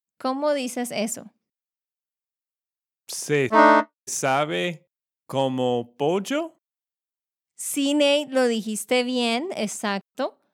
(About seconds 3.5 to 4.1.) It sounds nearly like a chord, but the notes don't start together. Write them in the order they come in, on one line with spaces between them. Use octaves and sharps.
A3 D#4 D4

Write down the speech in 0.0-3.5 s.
¿Cómo dices eso? ¿Se